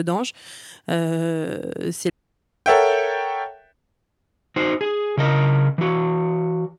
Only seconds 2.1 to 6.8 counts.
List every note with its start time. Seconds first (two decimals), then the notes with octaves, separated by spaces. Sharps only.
2.66 A4 A#4 C#5 E5 F#5 G5
4.56 D#4 F#4 C5
4.81 G#4
5.17 C#3 A#4 D#5
5.78 E3 F#4